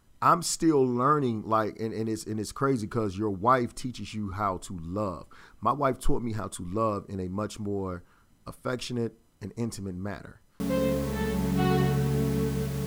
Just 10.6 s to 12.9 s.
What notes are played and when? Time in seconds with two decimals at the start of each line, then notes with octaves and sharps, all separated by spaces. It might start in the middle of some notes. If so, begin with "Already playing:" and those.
Already playing: C#2 C#3 F#3 A3
10.70 C5
11.13 A4
11.57 F#4